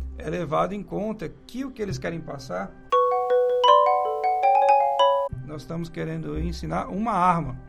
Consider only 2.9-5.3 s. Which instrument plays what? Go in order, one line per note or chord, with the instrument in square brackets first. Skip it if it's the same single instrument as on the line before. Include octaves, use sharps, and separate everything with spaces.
[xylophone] B4 C#6
F#5
B4
B4
B5
D5 C6
F#5
A4
F#5
C#5 G5
G#5
C#5
G#5
F5
C#5 B5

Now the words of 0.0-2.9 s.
é levado em conta que o que eles querem passar,